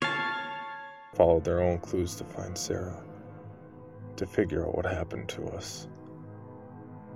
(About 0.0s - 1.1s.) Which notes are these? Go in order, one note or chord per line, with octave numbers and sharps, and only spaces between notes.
C#5 F5 A5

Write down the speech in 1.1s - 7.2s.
follow their own clues to find Sarah, to figure out what happened to us.